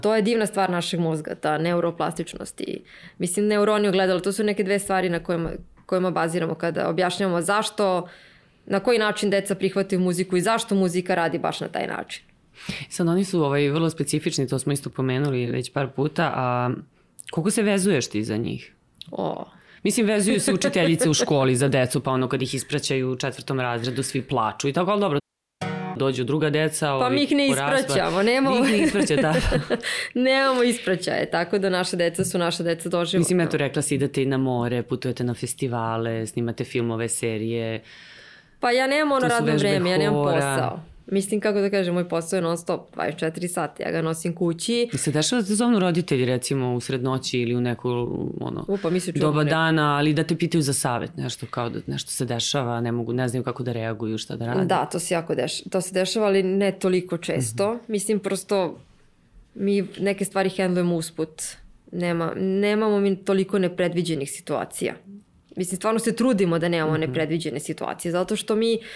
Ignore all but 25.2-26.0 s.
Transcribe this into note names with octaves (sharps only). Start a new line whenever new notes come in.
D#3 F#3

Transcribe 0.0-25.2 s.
to je divna stvar našeg mozga, ta neuroplastičnost i mislim neuroni ogledalo, to su neke dve stvari na kojima, kojima baziramo kada objašnjamo zašto, na koji način deca prihvataju muziku i zašto muzika radi baš na taj način. Sad oni su ovaj, vrlo specifični, to smo isto pomenuli već par puta, a koliko se vezuješ ti za njih? O, Mislim, vezuju se učiteljice u školi za decu, pa ono kad ih ispraćaju u četvrtom razredu, svi plaču i tako, ali dobro,